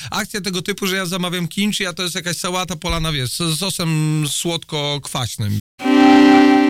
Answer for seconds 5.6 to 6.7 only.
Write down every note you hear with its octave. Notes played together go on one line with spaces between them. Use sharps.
C4 D4 G4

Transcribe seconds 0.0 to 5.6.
akcja tego typu, że ja zamawiam kimchi, a to jest jakaś sałata polana, wiesz, z sosem słodko-kwaśnym,